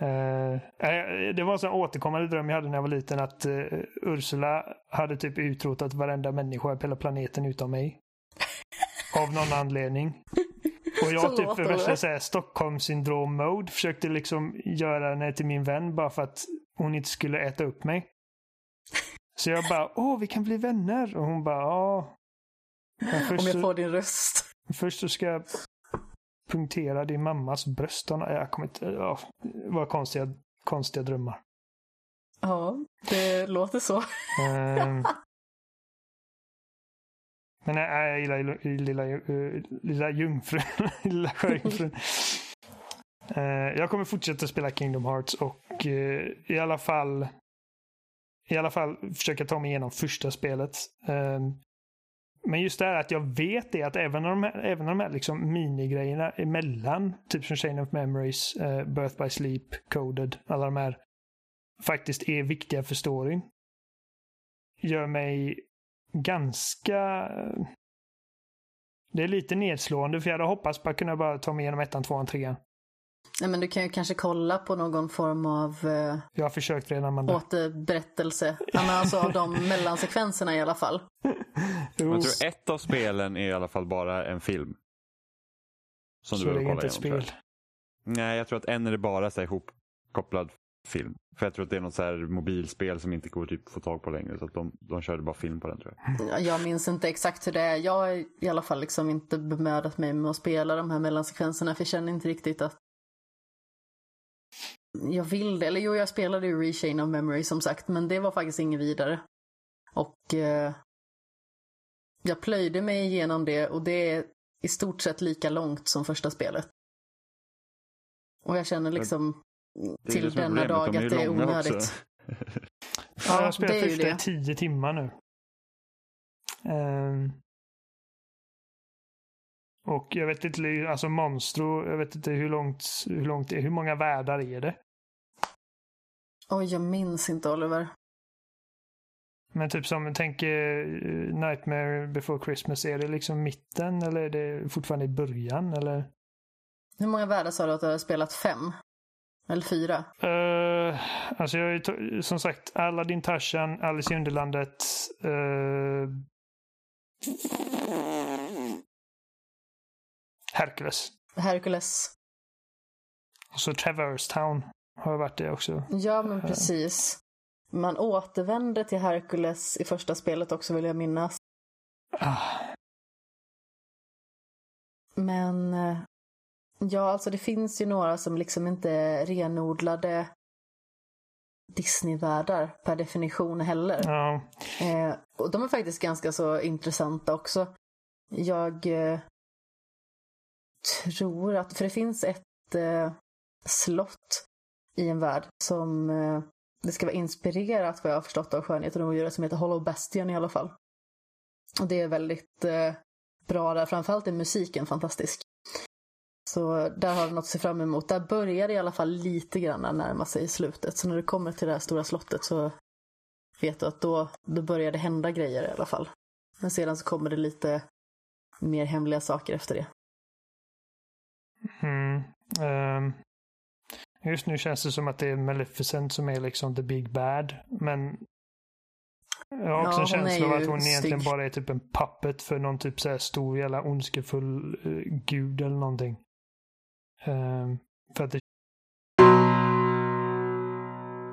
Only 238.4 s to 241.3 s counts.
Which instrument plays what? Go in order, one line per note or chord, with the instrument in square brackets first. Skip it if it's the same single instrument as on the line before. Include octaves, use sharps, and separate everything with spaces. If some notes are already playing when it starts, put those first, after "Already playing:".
[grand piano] B2 F#3 C6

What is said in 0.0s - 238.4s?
det var en sån återkommande dröm jag hade när jag var liten att uh, Ursula hade typ utrotat varenda människa på hela planeten utom mig. Av någon anledning. Och jag typ för värsta Stockholmssyndrom-mode försökte liksom göra henne till min vän bara för att hon inte skulle äta upp mig. Så jag bara, åh, vi kan bli vänner. Och hon bara, ja. Om jag får din röst. Först så ska jag punktera din mammas bröst. Jag kommer inte... Ja, var konstiga, konstiga drömmar. Ja, det låter så. um, men nej, jag gillar lilla, lilla, lilla jungfrun. lilla sjöjungfrun. uh, jag kommer fortsätta spela Kingdom Hearts och uh, i alla fall i alla fall försöka ta mig igenom första spelet. Um, men just det här att jag vet det att även de här, även de här liksom minigrejerna emellan, typ som Chain of Memories, uh, Birth by Sleep, Coded, alla de här faktiskt är viktiga för storyn. Gör mig ganska... Eh, det är lite nedslående för jag hade hoppats på att kunna bara ta mig igenom ettan, tvåan, trean. Nej, men du kan ju kanske kolla på någon form av eh, Jag har försökt redan, Amanda. återberättelse. Ja, men alltså av de mellansekvenserna i alla fall. Jag tror ett av spelen är i alla fall bara en film. Som Så du behöver kolla inte igenom. spel. jag. Nej, jag tror att en är det bara så här ihopkopplad film. För jag tror att det är något så här mobilspel som inte går typ få tag på längre. Så att de, de körde bara film på den tror jag. Jag minns inte exakt hur det är. Jag har i alla fall liksom inte bemödat mig med att spela de här mellansekvenserna. För jag känner inte riktigt att jag vill det. Eller jo, jag spelade ju Rechain of Memory som sagt. Men det var faktiskt inget vidare. Och eh, jag plöjde mig igenom det och det är i stort sett lika långt som första spelet. Och jag känner liksom Det till denna dag att det är onödigt. Ja, Ja, jag har spelat det i tio timmar nu. Ehm. Och jag vet inte, alltså Monstro, jag vet inte hur långt, hur långt är. Hur många världar är det? Oj, jag minns inte Oliver. Men typ som, tänk eh, Nightmare before Christmas, är det liksom mitten eller är det fortfarande i början eller? Hur många världar sa du att du har spelat? Fem? Eller fyra? Uh, alltså jag to- som sagt Aladdin, Tarzan, Alice i Underlandet. Uh, Hercules. Hercules. Och så Traverse Town har varit det också. Ja, men precis. Man återvände till Hercules i första spelet också vill jag minnas. Ah, Men eh, ja, alltså det finns ju några som liksom inte är renodlade Disney-världar per definition heller. ja. Eh, och de är faktiskt ganska så intressanta också. Jag eh, tror att, för det finns ett eh, slott i en värld som eh, det ska vara inspirerat vad jag har förstått av Skönheten och odjuret som heter Hollow Bastion i alla fall. Och det är väldigt eh, bra där, framförallt är musiken fantastisk. Så där har du något att se fram emot. Där börjar det i alla fall lite grann närma sig slutet. Så när du kommer till det här stora slottet så vet du att då, då börjar det hända grejer i alla fall. Men sedan så kommer det lite mer hemliga saker efter det. Mm. Ehm, just nu känns det som att det är Maleficent som är liksom the big bad. Men jag har också Ja, en känsla av att hon egentligen stygg. bara är typ en puppet för någon typ så här stor jävla ondskefull eh, gud eller någonting. Ehm, för att det